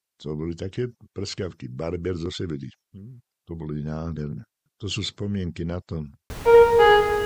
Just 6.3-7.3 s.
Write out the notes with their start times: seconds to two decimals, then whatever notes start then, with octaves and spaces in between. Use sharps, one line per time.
6.46 A#4
6.79 G#4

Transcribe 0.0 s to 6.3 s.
To boli také prskavky. Barber zo Sevedy. Hm, to boli nádherné. To sú spomienky na to.